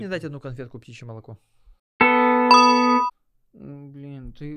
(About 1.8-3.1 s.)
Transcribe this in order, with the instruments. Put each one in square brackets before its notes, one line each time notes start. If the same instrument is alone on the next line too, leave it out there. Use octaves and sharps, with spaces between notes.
[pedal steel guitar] B3 A4
[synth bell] B5 D#6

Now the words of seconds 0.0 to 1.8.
мне дать одну конфетку птичье молоко?